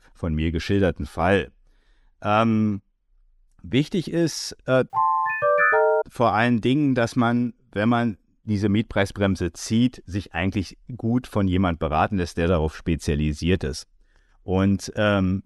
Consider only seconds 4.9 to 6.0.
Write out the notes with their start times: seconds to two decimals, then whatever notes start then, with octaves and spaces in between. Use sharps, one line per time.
4.93 G5 A5 C6
5.26 A6 D#7
5.42 B4 D5 D6 G6
5.58 D#6 E6 F#6 G#6 A6 D7
5.72 A4 D#5 G5 A#5 F6